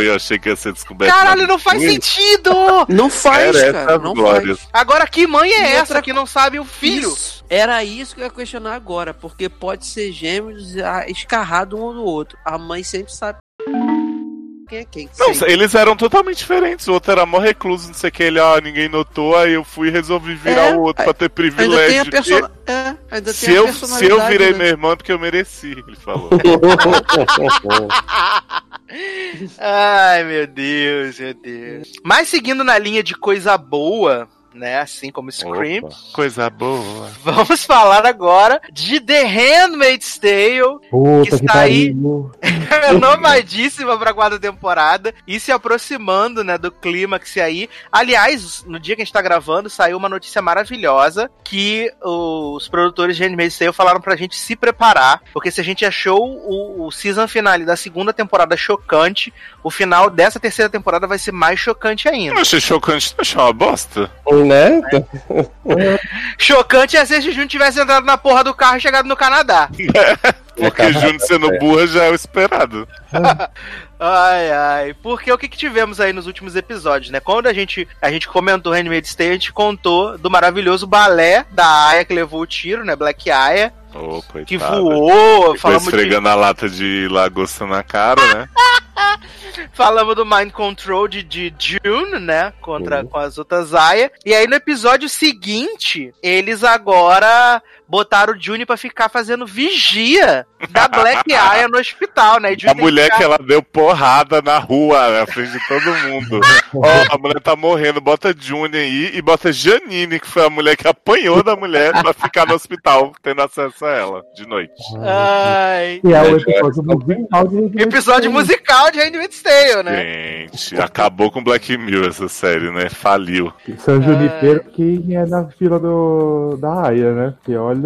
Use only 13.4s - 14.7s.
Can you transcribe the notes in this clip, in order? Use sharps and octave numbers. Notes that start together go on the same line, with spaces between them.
A4
C#4
A#3
D4
D#4